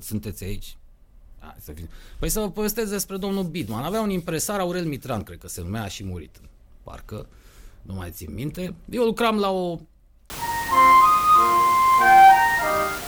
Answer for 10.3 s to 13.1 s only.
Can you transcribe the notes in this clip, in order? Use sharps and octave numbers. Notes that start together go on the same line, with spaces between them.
A#5
C4 F4 C6
D#6
A#3 F4 C6
A#3 F4 G5
A#5
G3 D#4 G4 F5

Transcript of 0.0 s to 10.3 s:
sunteți aici. Hai să fie. Păi să vă povestesc despre domnul Bidman. Avea un impresar, Aurel Mitran, cred că se numea, și murit parcă, nu mai țin minte. Eu lucram la o,